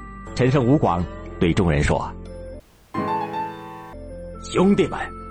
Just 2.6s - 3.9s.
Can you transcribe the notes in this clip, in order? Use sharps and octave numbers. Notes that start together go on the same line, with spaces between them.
A2 E3 G#3 C6
A5
G#5
A5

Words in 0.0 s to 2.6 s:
陈胜、吴广对众人说